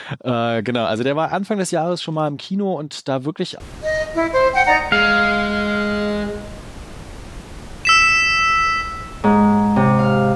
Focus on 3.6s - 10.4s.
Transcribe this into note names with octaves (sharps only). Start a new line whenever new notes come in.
D#5
E4
C5
F#5 G5
D#4 D5 F#5 A#5
G#3 F5
E6 B6 E7
G#2
C3
F5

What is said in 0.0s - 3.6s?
Äh, genau, also der war Anfang des Jahres schon mal im Kino und da wirklich